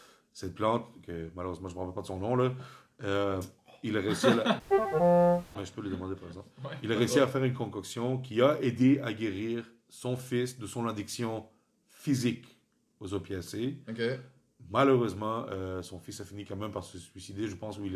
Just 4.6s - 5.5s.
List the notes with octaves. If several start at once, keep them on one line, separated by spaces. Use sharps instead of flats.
G4
A3
G4
D#3
F3